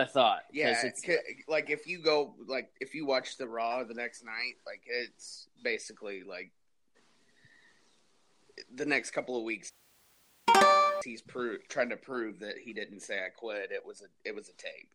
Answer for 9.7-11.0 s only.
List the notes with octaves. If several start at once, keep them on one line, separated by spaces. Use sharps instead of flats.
A#4
G4
D5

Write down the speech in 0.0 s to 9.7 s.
thought. Yeah, it's, like if you go, like if you watch the Raw the next night, like it's basically like the next couple of weeks